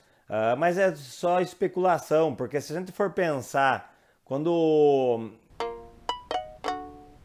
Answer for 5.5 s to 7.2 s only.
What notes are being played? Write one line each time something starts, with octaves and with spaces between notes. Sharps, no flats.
A#3 F4
B5
D#5 F#5
D3 C#4 F#4